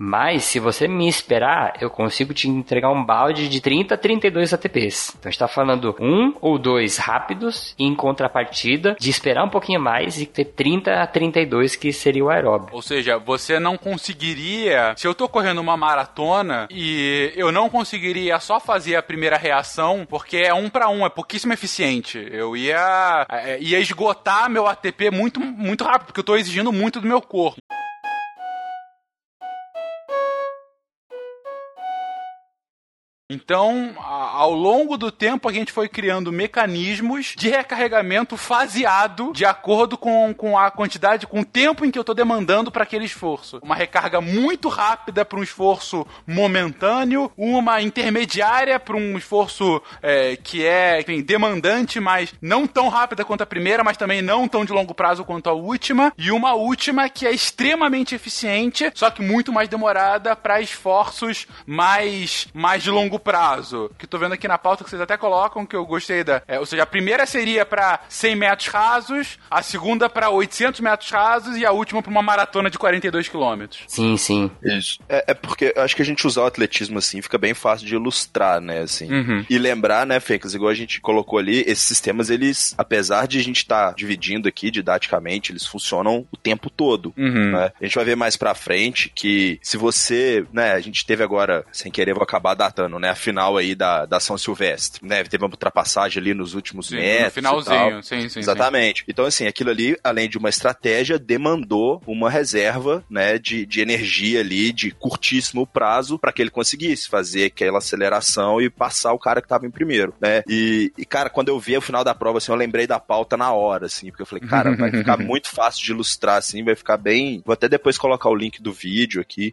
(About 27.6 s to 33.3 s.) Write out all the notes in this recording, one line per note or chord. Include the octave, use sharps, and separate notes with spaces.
G#5
G#5
F#5
F#5
E5
C#5
B4
C#5
F#5